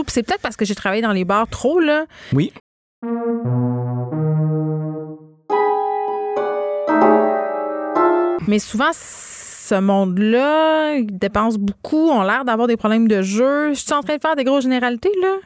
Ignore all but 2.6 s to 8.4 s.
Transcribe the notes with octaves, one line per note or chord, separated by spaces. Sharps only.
A#3
B2
D#3
G#4 G5 G#5 B5
B5
D5 F#5
A3 D#4 E5
G3 G4 G#4 C#5
F4 E5 A5